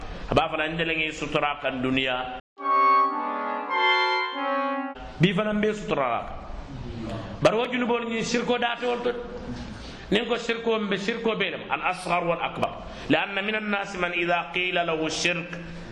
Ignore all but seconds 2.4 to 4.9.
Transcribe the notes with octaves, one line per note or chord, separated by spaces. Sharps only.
C4 C#4 G4 D#5 C#6
G#3 B3 C#4 D4
F#4 A#4 C5 A5 B5 C6
C4 C#4